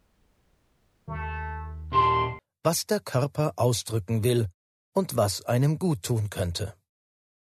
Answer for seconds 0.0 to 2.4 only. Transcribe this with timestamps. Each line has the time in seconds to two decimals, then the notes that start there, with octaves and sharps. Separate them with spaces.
1.08 D#2 A3
1.92 A#2 G4 A5 C6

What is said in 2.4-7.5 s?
was der Körper ausdrücken will und was einem gut tun könnte.